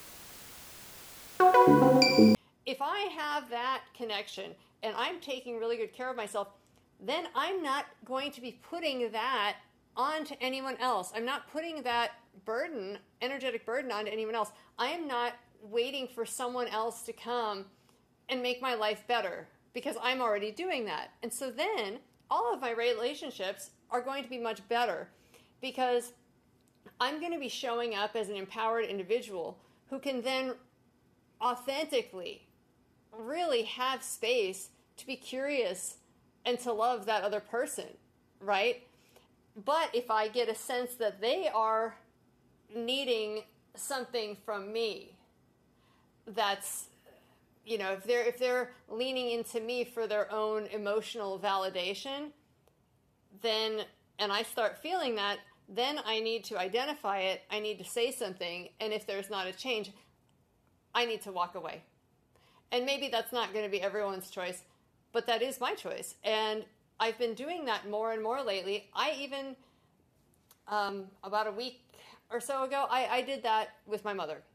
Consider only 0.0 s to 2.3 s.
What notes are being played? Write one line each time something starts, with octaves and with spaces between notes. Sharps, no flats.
F#4
B4
D2
C4
D7
A2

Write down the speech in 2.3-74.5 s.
If I have that connection and I'm taking really good care of myself, then I'm not going to be putting that onto anyone else. I'm not putting that burden, energetic burden, onto anyone else. I am not waiting for someone else to come and make my life better because I'm already doing that. And so then all of my relationships are going to be much better because I'm going to be showing up as an empowered individual who can then authentically really have space to be curious and to love that other person, right? But if I get a sense that they are needing something from me, that's you know, if they're if they're leaning into me for their own emotional validation, then and I start feeling that, then I need to identify it, I need to say something, and if there's not a change, I need to walk away. And maybe that's not going to be everyone's choice, but that is my choice. And I've been doing that more and more lately. I even, um, about a week or so ago, I, I did that with my mother.